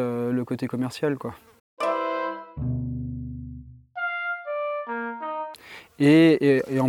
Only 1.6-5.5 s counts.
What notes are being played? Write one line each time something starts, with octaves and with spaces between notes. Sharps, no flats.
G3 E4 B4 C5 D5 E5
D2 B2
F5
D5
A#3
D#4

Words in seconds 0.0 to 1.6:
le côté commercial.